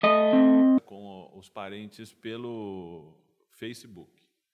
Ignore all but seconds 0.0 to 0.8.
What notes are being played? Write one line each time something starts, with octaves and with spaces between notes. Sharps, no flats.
A3 D#5
C4